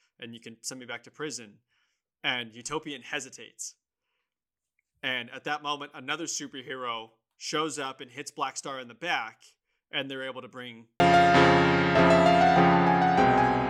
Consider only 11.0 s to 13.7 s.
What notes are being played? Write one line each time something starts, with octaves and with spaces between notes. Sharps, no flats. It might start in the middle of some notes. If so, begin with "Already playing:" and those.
Already playing: F2 C#3 F3 F5
F5
F2 C#3 F3
F2 C#3 F3 E5
E5
F5
F#5
F2 C#3 F3 G5
A5
G#5
F#5
C2 B2 G#3 C4 G5
G#5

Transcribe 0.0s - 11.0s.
and you can send me back to prison. And Utopian hesitates. And at that moment, another superhero shows up and hits Black Star in the back, and they're able to bring